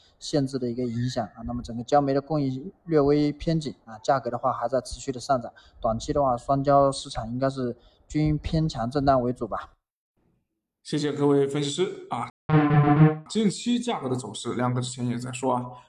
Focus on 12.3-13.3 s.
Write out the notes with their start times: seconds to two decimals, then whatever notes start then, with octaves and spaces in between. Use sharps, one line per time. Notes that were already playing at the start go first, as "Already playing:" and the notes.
12.49 D#3
12.56 D3
12.70 D3
12.83 D3
12.96 D#3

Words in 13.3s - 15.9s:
近期价格的走势，亮哥之前也在说啊，